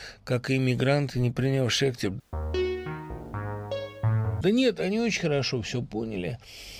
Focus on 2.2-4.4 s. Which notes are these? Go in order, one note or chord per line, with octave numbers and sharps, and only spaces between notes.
D#2
F#4
D#3
A#1
G#2
C#5
A2
F#2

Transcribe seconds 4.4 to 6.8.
Да нет, они очень хорошо все поняли.